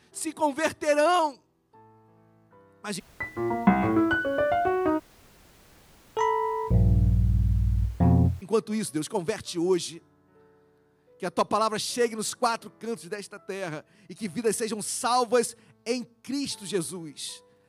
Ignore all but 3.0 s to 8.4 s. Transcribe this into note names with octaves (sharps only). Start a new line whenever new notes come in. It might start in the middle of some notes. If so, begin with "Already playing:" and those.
B6
A#2
A#3
C2
A2
E4
F#6
C#4
D5
F5
F#4
D#4
A4 A#5 B5
A#1 G2
F2 B2